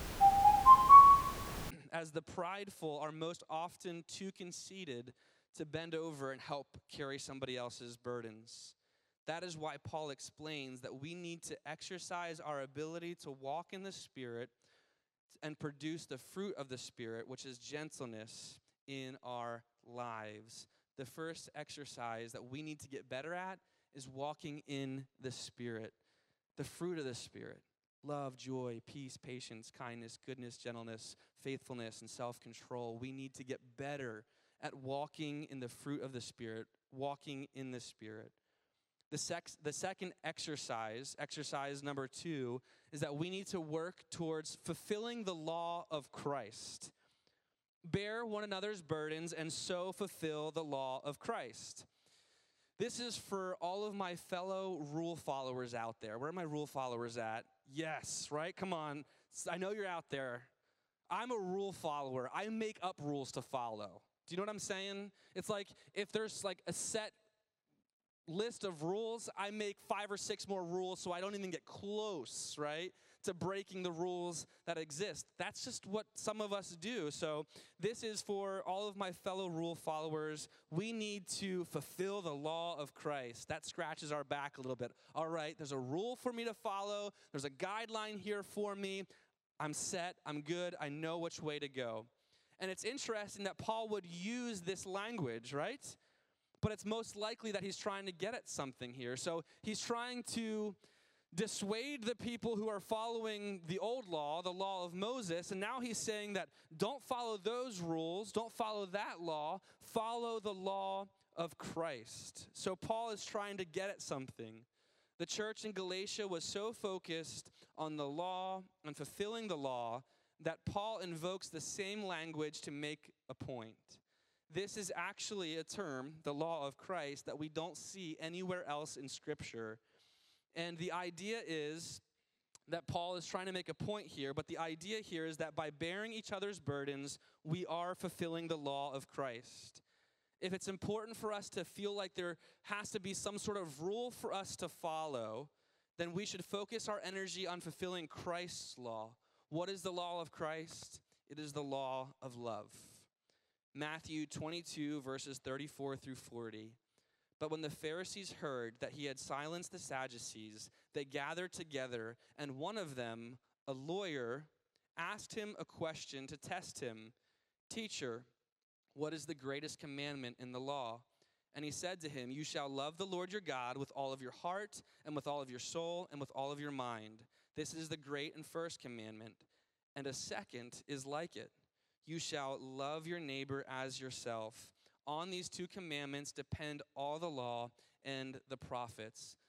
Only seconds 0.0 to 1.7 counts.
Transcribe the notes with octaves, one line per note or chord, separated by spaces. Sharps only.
G5
G#5
C6
C#6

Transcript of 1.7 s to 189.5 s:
as the prideful are most often too conceited to bend over and help carry somebody else's burdens. That is why Paul explains that we need to exercise our ability to walk in the Spirit and produce the fruit of the Spirit, which is gentleness in our lives. The first exercise that we need to get better at is walking in the Spirit, the fruit of the Spirit love, joy, peace, patience, kindness, goodness, gentleness, faithfulness, and self control. We need to get better at walking in the fruit of the Spirit, walking in the Spirit. The, sex, the second exercise, exercise number two, is that we need to work towards fulfilling the law of Christ. Bear one another's burdens and so fulfill the law of Christ. This is for all of my fellow rule followers out there. Where are my rule followers at? Yes, right? Come on. I know you're out there. I'm a rule follower. I make up rules to follow. Do you know what I'm saying? It's like if there's like a set list of rules, I make five or six more rules so I don't even get close, right, to breaking the rules that exist. That's just what some of us do. So, this is for all of my fellow rule followers. We need to fulfill the law of Christ. That scratches our back a little bit. All right, there's a rule for me to follow, there's a guideline here for me. I'm set, I'm good, I know which way to go. And it's interesting that Paul would use this language, right? But it's most likely that he's trying to get at something here. So he's trying to dissuade the people who are following the old law, the law of Moses, and now he's saying that don't follow those rules, don't follow that law, follow the law of Christ. So Paul is trying to get at something. The church in Galatia was so focused on the law and fulfilling the law that Paul invokes the same language to make a point. This is actually a term, the law of Christ, that we don't see anywhere else in Scripture. And the idea is that Paul is trying to make a point here, but the idea here is that by bearing each other's burdens, we are fulfilling the law of Christ. if it's important for us to feel like there has to be some sort of rule for us to follow, then we should focus our energy on fulfilling Christ's law. What is the law of Christ? It is the law of love. Matthew 22, verses 34 through 40. But when the Pharisees heard that he had silenced the Sadducees, they gathered together, and one of them, a lawyer, asked him a question to test him Teacher, what is the greatest commandment in the law? And he said to him, You shall love the Lord your God with all of your heart, and with all of your soul, and with all of your mind. This is the great and first commandment. And a second is like it You shall love your neighbor as yourself. On these two commandments depend all the law and the prophets.